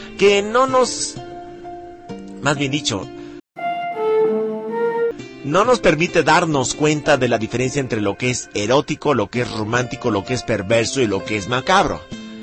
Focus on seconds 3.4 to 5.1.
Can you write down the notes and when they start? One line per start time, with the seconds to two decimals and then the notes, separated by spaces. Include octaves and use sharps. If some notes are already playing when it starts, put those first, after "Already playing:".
3.58 F5
3.94 A4
4.28 A3
4.72 A#4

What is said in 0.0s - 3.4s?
que no nos, más bien dicho,